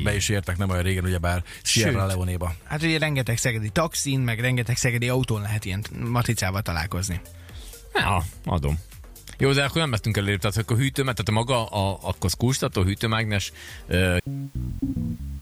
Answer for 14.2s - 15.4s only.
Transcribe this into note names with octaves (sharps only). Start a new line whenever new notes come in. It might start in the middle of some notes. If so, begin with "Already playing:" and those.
C#3
B1
F1
F#1 B1 C4 C#4
E1 G#2 E3 A#3
C#2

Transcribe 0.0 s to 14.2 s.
be is értek nem olyan régen, ugyebár Sierra Leone-ba. Hát ugye rengeteg szegedi taxin, meg rengeteg szegedi autón lehet ilyen matricával találkozni. Ja, adom. Jó, de akkor nem vettünk előbb, tehát akkor hűtőmet, tehát a maga a, akkor az kulcstató hűtőmágnes ö,